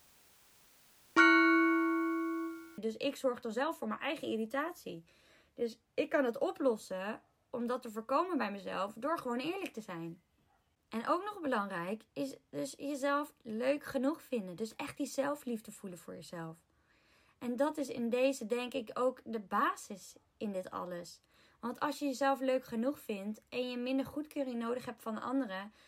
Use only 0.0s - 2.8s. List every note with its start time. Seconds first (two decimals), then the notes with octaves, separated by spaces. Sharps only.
1.16 E4 C#6 F6 F#6 C#7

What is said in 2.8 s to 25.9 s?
Dus ik zorg dan zelf voor mijn eigen irritatie. Dus ik kan het oplossen om dat te voorkomen bij mezelf door gewoon eerlijk te zijn. En ook nog belangrijk is dus jezelf leuk genoeg vinden. Dus echt die zelfliefde voelen voor jezelf. En dat is in deze denk ik ook de basis in dit alles. Want als je jezelf leuk genoeg vindt en je minder goedkeuring nodig hebt van anderen,